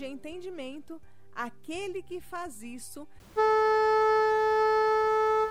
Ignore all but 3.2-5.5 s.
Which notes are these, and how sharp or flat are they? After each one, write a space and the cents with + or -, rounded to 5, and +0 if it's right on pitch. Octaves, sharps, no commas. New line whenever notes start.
A4 -20